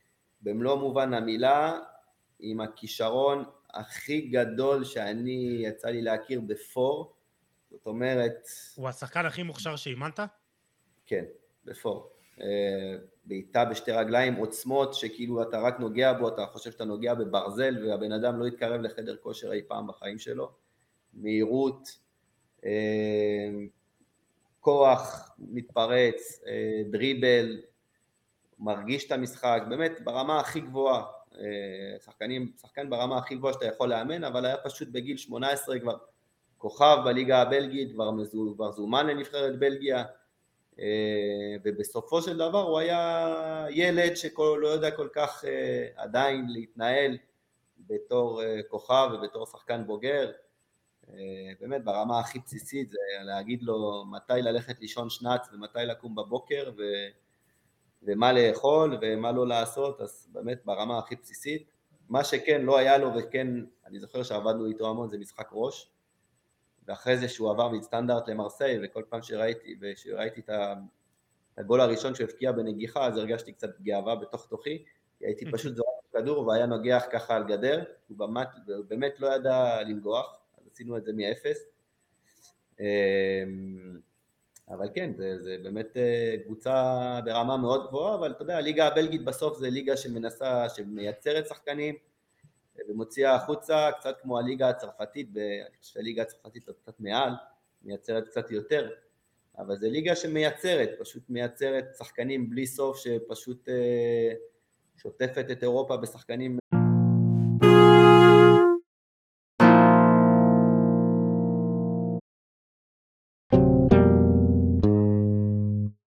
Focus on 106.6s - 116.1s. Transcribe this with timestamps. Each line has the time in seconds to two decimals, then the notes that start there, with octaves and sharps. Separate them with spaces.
106.73 A#2 F3
107.62 B2 F#3 F4 G#4
109.60 A#2 F3 D#4 E4
113.53 D1 C3 F#3 C4
113.91 F2 B2 G3 A#3
114.83 G#2